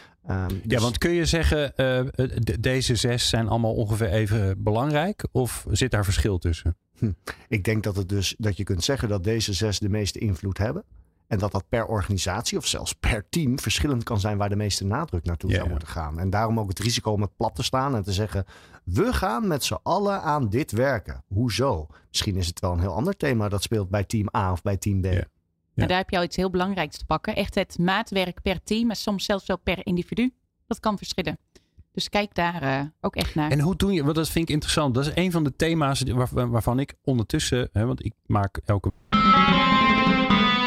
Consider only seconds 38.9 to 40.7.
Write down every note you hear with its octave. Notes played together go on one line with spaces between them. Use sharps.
G#3 C4
G3
F#3 C#4
F3 G3
C4
G#3
A3
G#3
A3
F#3 G#3
G3 A3 B3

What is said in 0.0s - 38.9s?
Um, dus... Ja, want kun je zeggen, uh, deze zes zijn allemaal ongeveer even belangrijk? Of zit daar verschil tussen? Hm. Ik denk dat, het dus, dat je kunt zeggen dat deze zes de meeste invloed hebben. En dat dat per organisatie of zelfs per team verschillend kan zijn waar de meeste nadruk naartoe zou moeten gaan. En daarom ook het risico om het plat te staan en te zeggen: we gaan met z'n allen aan dit werken. Hoezo? Misschien is het wel een heel ander thema dat speelt bij team A of bij team B. Ja. Ja. daar heb je al iets heel belangrijks te pakken. Echt het maatwerk per team, maar soms zelfs wel per individu. Dat kan verschillen. Dus kijk daar uh, ook echt naar. En hoe doe je, want dat vind ik interessant. Dat is een van de thema's waar, waarvan ik ondertussen, hè, want ik maak elke